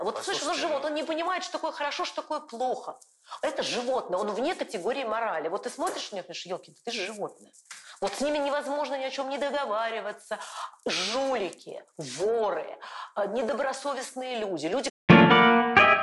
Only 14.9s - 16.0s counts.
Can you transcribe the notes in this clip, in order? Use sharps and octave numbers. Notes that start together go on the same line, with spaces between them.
F3 A3 A#3 C#4 D4
A#3 A#4 F#5 B5 D6
G4 G#4 C#5 D#5 E5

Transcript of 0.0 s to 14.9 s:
Вот слышишь, ну животное, он не понимает, что такое хорошо, что такое плохо. Это животное, он вне категории морали. Вот ты смотришь на них, елки, ты же животное. Вот с ними невозможно ни о чем не договариваться. Жулики, воры, э, недобросовестные люди, люди,